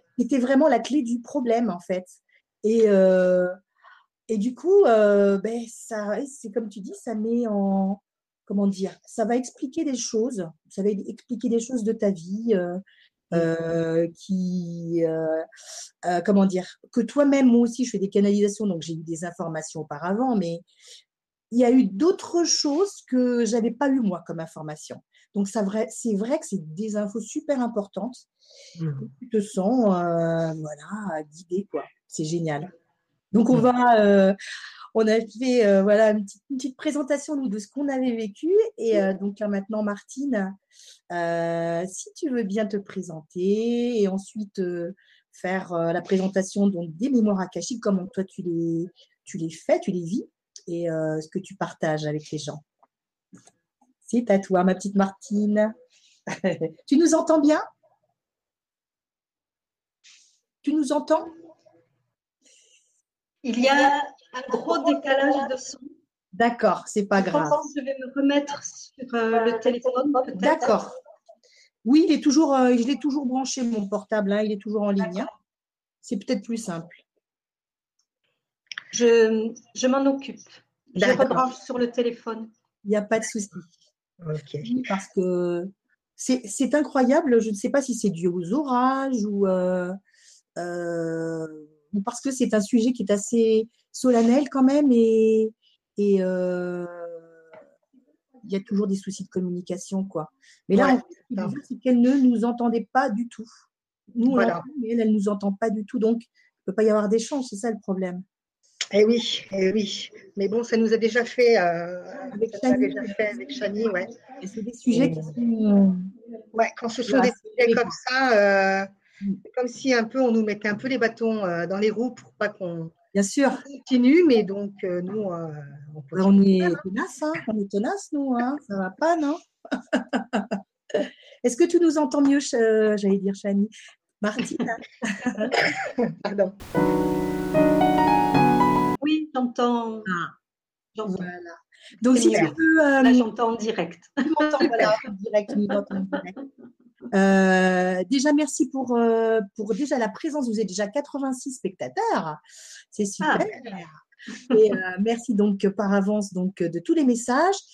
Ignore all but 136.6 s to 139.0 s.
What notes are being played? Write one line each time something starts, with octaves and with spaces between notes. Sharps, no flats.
D#3 F#3 D4 B4
D#3 F#3 D4 D#5
F#5
A#5
G#5
D3 F#3 B3 G#5
B5
B5